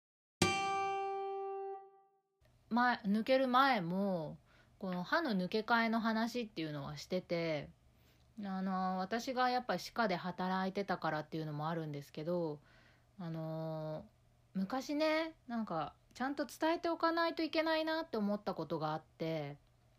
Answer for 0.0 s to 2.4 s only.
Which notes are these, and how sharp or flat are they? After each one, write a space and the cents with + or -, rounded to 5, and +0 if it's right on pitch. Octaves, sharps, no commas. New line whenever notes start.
G4 -5